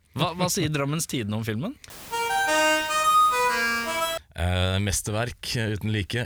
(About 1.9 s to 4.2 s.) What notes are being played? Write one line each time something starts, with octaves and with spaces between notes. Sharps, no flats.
A#4
G5
D#4
D#5
D#6
B4
A#3
E4
E5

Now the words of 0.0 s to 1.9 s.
Hva, hva sier Drammens Tidende om filmen?